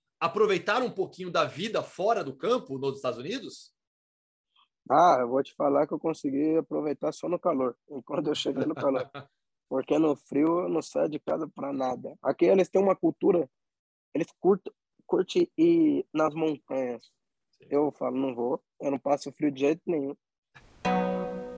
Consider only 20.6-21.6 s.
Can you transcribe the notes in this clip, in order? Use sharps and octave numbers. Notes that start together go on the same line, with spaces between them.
F#3 B3 D#4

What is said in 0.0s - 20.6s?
aproveitar um pouquinho da vida fora do campo nos Estados Unidos? Ah, eu vou te falar que eu consegui aproveitar só no calor, enquanto eu cheguei no calor. Porque no frio eu não saio de casa para nada. Aqui eles têm uma cultura, eles curtem, curtem ir nas montanhas. Eu falo, não vou, eu não passo frio de jeito nenhum.